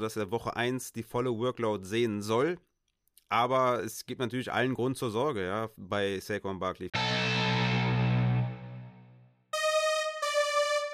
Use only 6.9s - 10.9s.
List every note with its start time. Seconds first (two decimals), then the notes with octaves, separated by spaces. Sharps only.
6.95 B1 A4
9.53 D#5
10.22 D5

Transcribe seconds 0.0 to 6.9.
dass er Woche 1 die volle Workload sehen soll. Aber es gibt natürlich allen Grund zur Sorge, ja, bei Saquon Barkley.